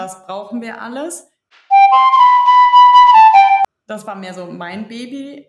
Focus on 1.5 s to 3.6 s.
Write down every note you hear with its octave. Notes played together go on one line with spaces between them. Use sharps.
G5
C6
C6
B5
B5
B5
B5
B5
A5
G5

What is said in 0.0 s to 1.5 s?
Was brauchen wir alles?